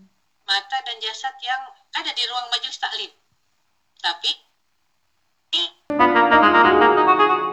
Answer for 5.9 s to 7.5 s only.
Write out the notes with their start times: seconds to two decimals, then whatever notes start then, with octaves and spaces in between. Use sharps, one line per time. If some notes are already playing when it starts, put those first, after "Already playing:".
Already playing: D4
5.99 B3 F4
6.15 A#3
6.31 A#3 D#4
6.42 G#3
6.48 F4
6.54 A#3
6.64 G#3 F#4
6.72 G#4
6.79 A#3 F#4
6.96 D#4
7.07 F#4
7.19 G#4
7.29 F#4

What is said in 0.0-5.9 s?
Mata dan jasad yang ada di ruang majelis taklim. Tapi eh,